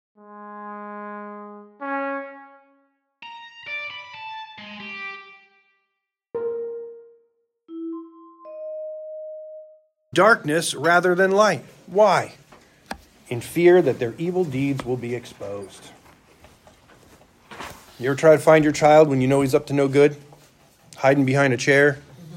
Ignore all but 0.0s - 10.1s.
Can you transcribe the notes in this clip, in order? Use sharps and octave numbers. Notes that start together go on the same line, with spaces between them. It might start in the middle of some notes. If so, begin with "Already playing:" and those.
G#3
C#4
A#5
D5
B5
A5
G#3
G4
A#4
E4
C6
D#5